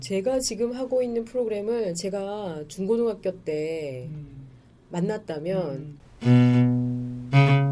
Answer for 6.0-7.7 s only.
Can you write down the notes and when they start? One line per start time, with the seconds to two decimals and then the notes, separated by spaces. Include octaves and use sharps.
6.23 B2
7.33 C#3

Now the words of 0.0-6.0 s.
제가 지금 하고 있는 프로그램을 제가 중고등학교 때 음, 만났다면 음.